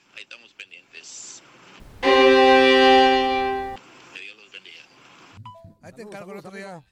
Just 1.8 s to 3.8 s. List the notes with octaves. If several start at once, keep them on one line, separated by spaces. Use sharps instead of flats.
C4 G4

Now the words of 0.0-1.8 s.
ahí estamos pendientes.